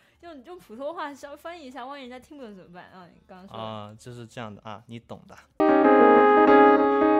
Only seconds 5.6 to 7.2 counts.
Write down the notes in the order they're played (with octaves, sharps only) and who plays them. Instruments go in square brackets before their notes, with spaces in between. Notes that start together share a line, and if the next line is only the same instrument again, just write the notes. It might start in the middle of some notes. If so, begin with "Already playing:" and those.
Already playing: [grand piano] D#4 [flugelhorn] G4
[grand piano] C#4
[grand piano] C4 [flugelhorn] G#4
[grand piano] A#3
C4
D#4
[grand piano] C#4 [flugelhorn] G#4
[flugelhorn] G#4
[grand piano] D#4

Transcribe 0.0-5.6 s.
用用普通话稍微翻译一下，万一人家听不懂怎么办啊？你刚刚说啊，就是这样的啊，你懂的，